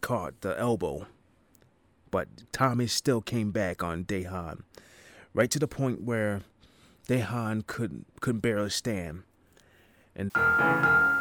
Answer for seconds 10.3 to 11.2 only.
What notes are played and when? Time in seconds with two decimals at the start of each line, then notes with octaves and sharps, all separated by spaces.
10.35 E1 F6
10.59 D2 C#3 E3
10.83 E1 F6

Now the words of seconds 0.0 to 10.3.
caught, the elbow. But Tommy still came back on Daehan, Right to the point where Daehan couldn't couldn't barely stand, and